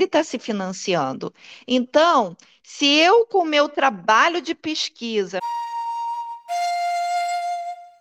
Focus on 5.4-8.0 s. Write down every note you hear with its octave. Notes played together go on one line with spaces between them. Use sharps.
A#5
F5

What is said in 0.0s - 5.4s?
está se financiando. Então, se eu, com meu trabalho de pesquisa,